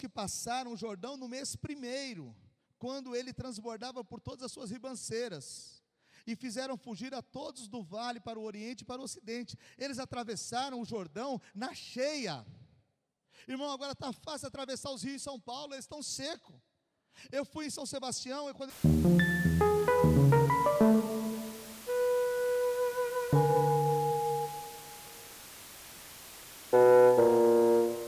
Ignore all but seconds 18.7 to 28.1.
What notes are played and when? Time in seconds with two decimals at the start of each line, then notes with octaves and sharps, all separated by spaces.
18.84 D#2
19.05 F3
19.19 A6
19.45 E2
19.61 G#4
19.88 B4
20.04 D#2
20.16 C#3
20.32 A#4
20.50 B5
20.66 D5
20.81 A3
21.88 B4
23.33 D3 A#4 G#5
26.73 B2
27.18 A#2